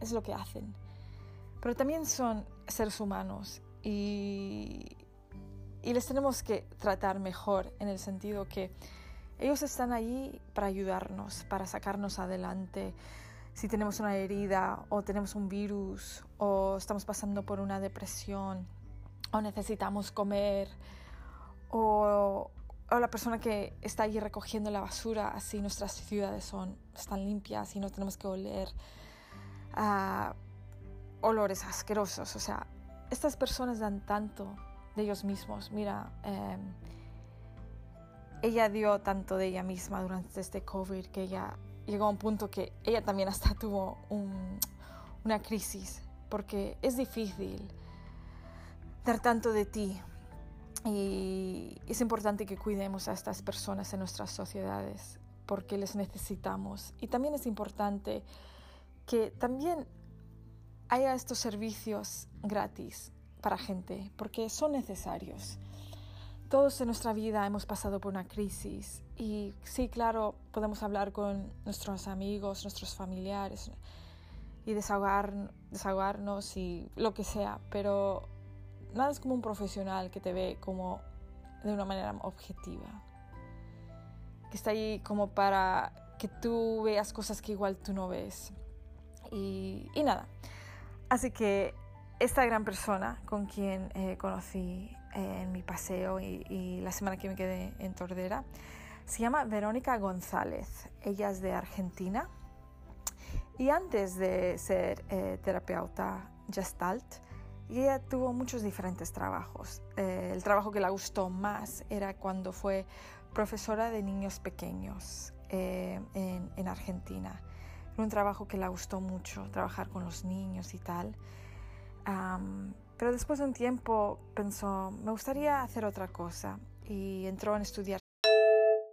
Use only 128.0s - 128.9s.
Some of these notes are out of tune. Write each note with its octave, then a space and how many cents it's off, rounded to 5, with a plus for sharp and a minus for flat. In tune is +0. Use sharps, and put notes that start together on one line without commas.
A4 -25 E5 +0 G5 +0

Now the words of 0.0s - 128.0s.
Es lo que hacen. Pero también son seres humanos y les tenemos que tratar mejor en el sentido que ellos están allí para ayudarnos, para sacarnos adelante. Si tenemos una herida o tenemos un virus o estamos pasando por una depresión o necesitamos comer o, la persona que está allí recogiendo la basura, así nuestras ciudades son, están limpias y no tenemos que oler olores asquerosos. O sea, estas personas dan tanto de ellos mismos. Mira, em, ella dio tanto de ella misma durante este COVID que ella llegó a un punto que ella también hasta tuvo una crisis, porque es difícil dar tanto de ti. Y es importante que cuidemos a estas personas en nuestras sociedades porque les necesitamos. Y también es importante que también haya estos servicios gratis para gente, porque son necesarios. Todos en nuestra vida hemos pasado por una crisis y sí, claro, podemos hablar con nuestros amigos, nuestros familiares y desahogar, desahogarnos y lo que sea, pero nada es como un profesional que te ve como de una manera objetiva, que está ahí como para que tú veas cosas que igual tú no ves Y, nada, así que esta gran persona con quien eh, conocí eh, en mi paseo y, la semana que me quedé en Tordera se llama Verónica González. Ella es de Argentina y antes de ser eh, terapeuta gestalt, ella tuvo muchos diferentes trabajos. el trabajo que le gustó más era cuando fue profesora de niños pequeños en Argentina un trabajo que le gustó mucho, trabajar con los niños y tal. pero después de un tiempo pensó, me gustaría hacer otra cosa y entró en estudiar